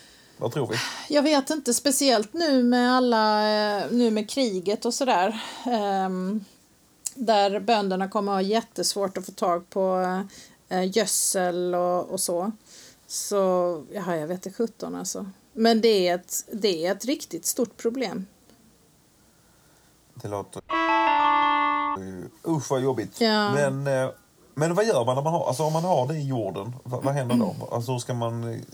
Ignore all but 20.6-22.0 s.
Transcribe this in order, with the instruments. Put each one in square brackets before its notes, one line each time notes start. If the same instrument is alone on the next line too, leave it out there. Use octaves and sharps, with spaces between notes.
[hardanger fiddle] E4 [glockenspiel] C#6
[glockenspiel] A5
[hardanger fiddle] D4 [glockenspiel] A#5
[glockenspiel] D6
C#6
C#6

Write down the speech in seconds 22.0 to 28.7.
ju... Usch vad jobbigt. Ja. Men, eh, men vad gör man, när man har, alltså, om man har det i jorden? Vad, vad händer då? Alltså, hur ska man eh,